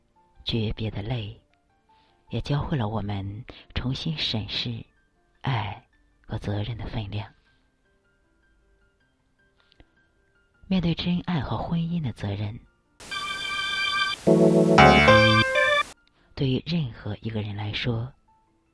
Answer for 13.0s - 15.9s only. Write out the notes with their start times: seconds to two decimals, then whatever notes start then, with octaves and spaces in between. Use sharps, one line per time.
13.11 D6 G6
14.27 E3 F#3 A3
14.78 D2 F#3 G#3 C4
15.08 A2 C5 D6 G6
15.55 D5 D6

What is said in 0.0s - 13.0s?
诀别的泪，也教会了我们重新审视爱和责任的分量。面对真爱和婚姻的责任，